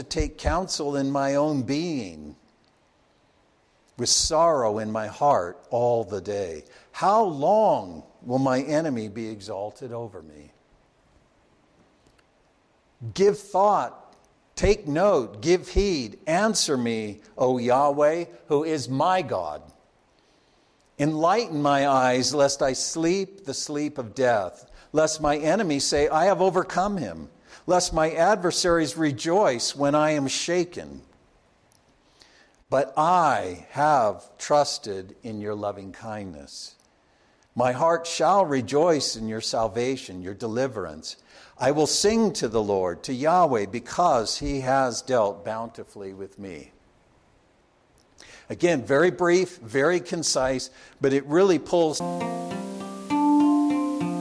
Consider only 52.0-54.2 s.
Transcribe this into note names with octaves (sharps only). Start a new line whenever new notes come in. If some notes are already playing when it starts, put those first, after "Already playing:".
Already playing: F3 C4
A#3
G3
G4
D4
F4
C4
F3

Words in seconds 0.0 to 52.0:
to take counsel in my own being? With sorrow in my heart all the day. How long will my enemy be exalted over me? Give thought, take note, give heed, answer me, O Yahweh, who is my God. Enlighten my eyes, lest I sleep the sleep of death, lest my enemies say, I have overcome him, lest my adversaries rejoice when I am shaken. But I have trusted in your loving kindness. My heart shall rejoice in your salvation, your deliverance. I will sing to the Lord, to Yahweh, because he has dealt bountifully with me. Again, very brief, very concise, but it really pulls